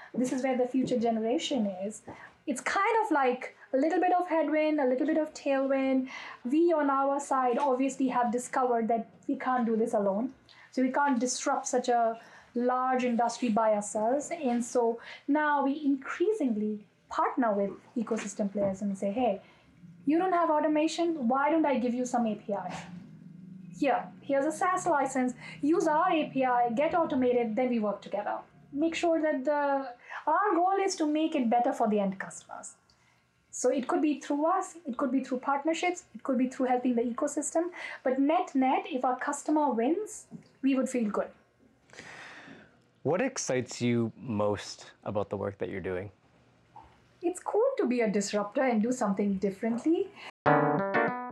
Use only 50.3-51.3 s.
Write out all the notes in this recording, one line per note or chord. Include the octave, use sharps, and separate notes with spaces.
D3 D#3 A3 B3 C#4 D5
G3
A3 A#3 D4 F4 F#4
B3